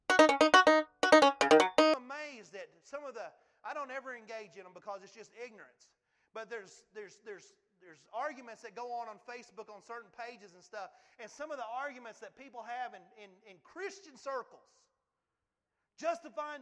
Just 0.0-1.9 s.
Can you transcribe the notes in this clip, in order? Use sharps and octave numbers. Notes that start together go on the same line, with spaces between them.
F#4
D#4
C#4
D#4
F#4
D#4
F#4
D#4
C#4
C#3
D#3
F#3
D#4